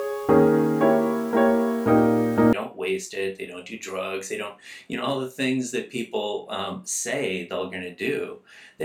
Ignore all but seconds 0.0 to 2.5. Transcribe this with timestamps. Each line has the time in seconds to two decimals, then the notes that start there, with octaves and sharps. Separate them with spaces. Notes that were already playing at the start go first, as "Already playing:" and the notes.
Already playing: G#4 C#5
0.29 D#3 A#3 C#4 G#4 C#5
0.81 A#3 E4 G4 C#5
1.33 A#3 E4 G4 C#5
1.86 A#2 A#3 D#4 G4 A#4
2.37 A#2 A#3 D#4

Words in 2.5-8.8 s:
don't waste it. They don't do drugs. They don't, you know, all the things that people um, say they're going to do. They